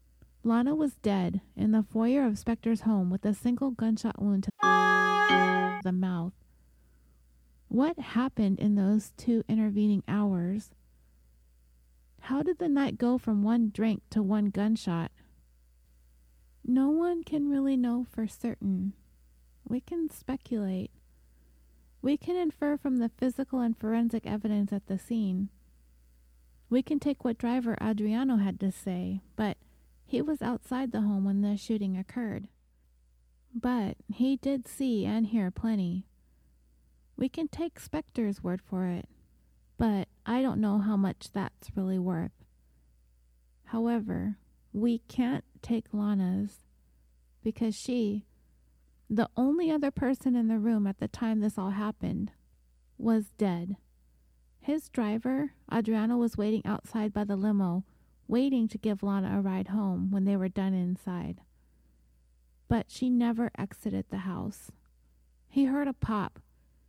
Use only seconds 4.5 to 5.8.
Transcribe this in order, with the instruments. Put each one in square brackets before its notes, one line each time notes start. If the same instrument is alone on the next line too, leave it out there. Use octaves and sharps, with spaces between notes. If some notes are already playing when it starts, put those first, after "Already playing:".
[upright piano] F#3 [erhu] G#4 [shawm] G#5 [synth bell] D6
[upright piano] F#3 C#7 G7